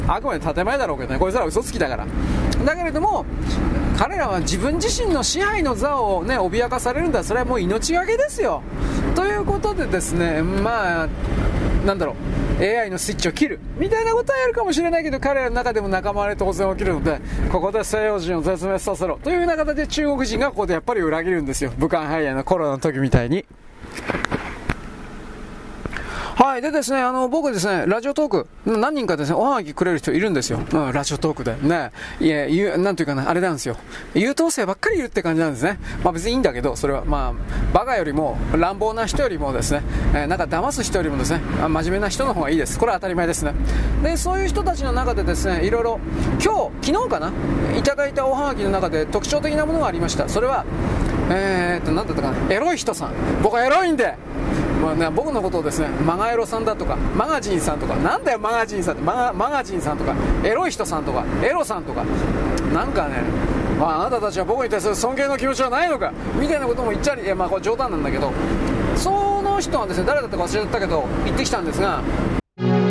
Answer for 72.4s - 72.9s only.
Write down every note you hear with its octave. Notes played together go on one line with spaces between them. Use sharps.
B2 F#3 G#4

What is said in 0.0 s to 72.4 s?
あくまで建前だろうけどねこいつら嘘つきだから。だけれども彼らは自分自身の支配の座をね脅かされるんだ。それはもう命がけですよ。ということでですねまあなんだろ う AI のスイッチを切る。みたいなことはやるかもしれないけど彼らの中でも仲間割れ当然起きるのでここで西洋人を絶滅させろ。というような形で中国人がここでやっぱり裏切るんですよ。武漢肺炎のコロナの時みたいに。はい。でですね、あの、僕ですね、ラジオトーク、何人かですね、おはがきくれる人いるんですよ。うん、ラジオトークで。ね。いや、言う、なんていうかな、あれなんですよ。優等生ばっかりいるって感じなんですね。まあ別にいいんだけど、それは、まあ、バカよりも、乱暴な人よりもですね、えー、なんか騙す人よりもですね、真面目な人の方がいいです。これは当たり前ですね。で、そういう人たちの中でですね、いろいろ、今日、昨日かな、いただいたおはがきの中で特徴的なものがありました。それは、えー、っと、なんだったかな、エロい人さん。僕はエロいんで、まあね、僕のことをですね、マガエロさんだとか、マガジンさんとか、なんだよマガジンさんって、マガマガジンさんとか、エロい人さんとか、エロさんとか、なんかね、まあ、あなたたちは僕に対する尊敬の気持ちはないのか、みたいなことも言っちゃり、いやまあこれ冗談なんだけど、その人はですね、誰だったか忘れちゃったけど、言ってきたんですが、